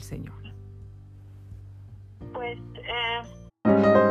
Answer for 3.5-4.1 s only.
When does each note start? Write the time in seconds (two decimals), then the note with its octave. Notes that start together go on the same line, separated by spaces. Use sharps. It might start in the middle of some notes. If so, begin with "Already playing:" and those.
3.65 G#2 G3 C#4 D#5
3.83 D#5
3.95 C5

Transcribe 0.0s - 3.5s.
Señor? Pues eh,